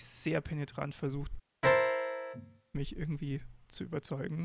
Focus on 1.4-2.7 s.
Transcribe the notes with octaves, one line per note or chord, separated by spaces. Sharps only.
E4 A#4 C5 A5 A#5 C6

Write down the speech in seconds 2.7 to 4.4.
mich irgendwie zu überzeugen.